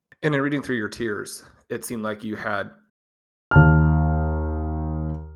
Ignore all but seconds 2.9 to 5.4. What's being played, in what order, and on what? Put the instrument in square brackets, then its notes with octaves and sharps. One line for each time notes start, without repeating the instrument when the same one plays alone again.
[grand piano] D#2 A5 F6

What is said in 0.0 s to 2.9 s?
And in reading through your tiers, it seemed like you had